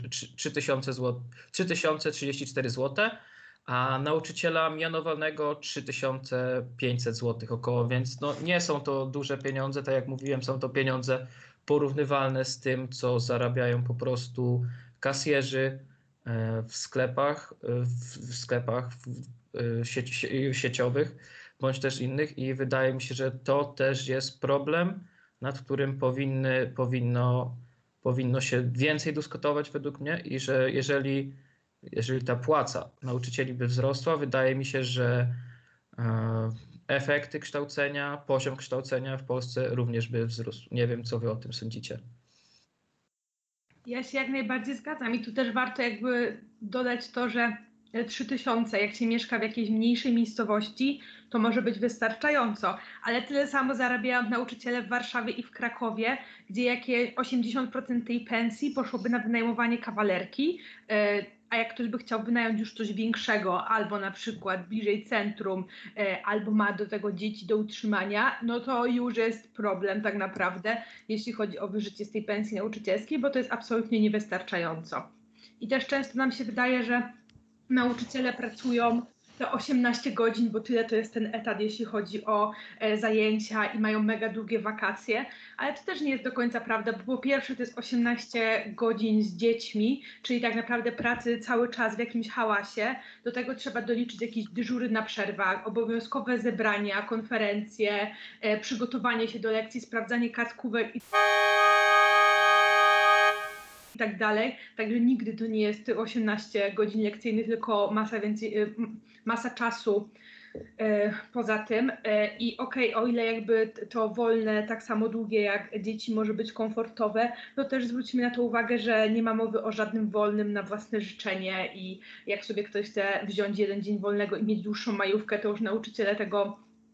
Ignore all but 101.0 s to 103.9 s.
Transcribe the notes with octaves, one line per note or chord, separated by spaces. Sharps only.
G#4 D#5 G5 C#6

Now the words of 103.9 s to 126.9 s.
tak dalej, także nigdy to nie jest 18 godzin lekcyjnych, tylko masa, więcej, e, masa czasu poza tym. E, I okej, o ile jakby to wolne, tak samo długie jak dzieci może być komfortowe, no też zwróćmy na to uwagę, że nie ma mowy o żadnym wolnym na własne życzenie i jak sobie ktoś chce wziąć jeden dzień wolnego i mieć dłuższą majówkę, to już nauczyciele tego